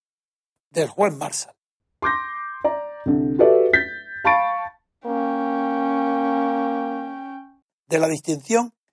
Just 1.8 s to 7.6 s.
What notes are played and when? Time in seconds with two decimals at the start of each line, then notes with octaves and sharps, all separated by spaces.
2.02 C6 D6 G6 A#6
2.64 D5 A#5
3.06 C2 D3
3.39 F#4 G4 A4 B4 D5 E5
3.73 G6 A6 B6
4.24 F5 A5 B5 C#6 A6 D7
5.06 A#3 C#4 G5